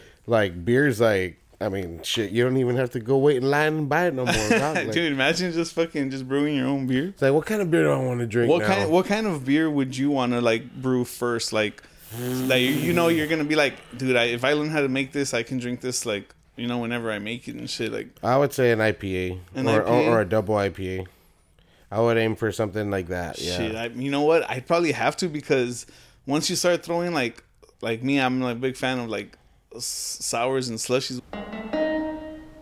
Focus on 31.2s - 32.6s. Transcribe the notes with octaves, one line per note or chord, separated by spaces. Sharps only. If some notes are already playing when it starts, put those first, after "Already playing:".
G#3
A3
D#4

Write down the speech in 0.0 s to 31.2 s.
Like beer's like. I mean, shit. You don't even have to go wait in line and buy it no more. Like, Dude, imagine just fucking just brewing your own beer. It's like, what kind of beer do I want to drink What now? kind what kind of beer would you want to like brew first? Like like you- know you're gonna be like, dude, I, if I learn how to make this, I can drink this like you know whenever I make it and shit. Like I would say an IPA, An or, IPA? Or a double IPA. I would aim for something like that. Yeah. shit, I, you know what? I probably have to because once you start throwing like like me, I'm like a big fan of like sours and slushies.